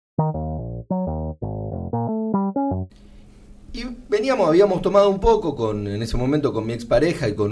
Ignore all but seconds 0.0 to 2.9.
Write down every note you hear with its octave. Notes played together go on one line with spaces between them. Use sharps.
D#3
D#2
A#1
F#3
D#2
G#1
F1
A#2
A3
G3
C#4
F#2